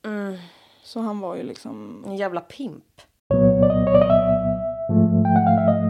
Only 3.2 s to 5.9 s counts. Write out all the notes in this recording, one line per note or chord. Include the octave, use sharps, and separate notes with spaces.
C2 A#2 F#3 B3 C#5
D5
D#5
C#5
D5
D#5
E5
G#2 F3 A3
G5
F#5
F5
E5
D#5